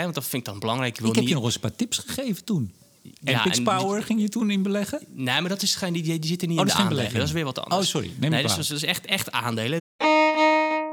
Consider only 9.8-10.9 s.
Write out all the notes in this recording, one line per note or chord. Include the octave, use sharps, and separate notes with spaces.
D#4
D#4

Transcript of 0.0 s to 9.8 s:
Hè, want dat vind ik dan belangrijk. Ik wil Ik heb niet... je nog eens een paar tips gegeven toen. En Ja, Pixpower ging je toen in beleggen? Nee, maar dat is geen, die, die zit er niet Oh, in de is aandelen. Dat is weer wat anders. Oh, sorry. Neem me nee, dus dat is echt, echt aandelen.